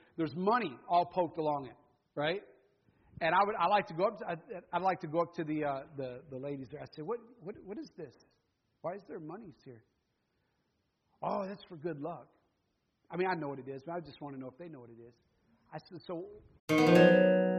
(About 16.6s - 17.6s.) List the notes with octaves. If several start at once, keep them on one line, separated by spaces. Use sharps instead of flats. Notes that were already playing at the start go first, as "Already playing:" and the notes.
D#3
B3
F3
F#3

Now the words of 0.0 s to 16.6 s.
there's money all poked along it, right? And I would I like to go up to, I'd, I'd like to go up to the, uh, the the ladies there. I say, what what what is this? Why is there money here? Oh, that's for good luck. I mean, I know what it is, but I just want to know if they know what it is. I said, so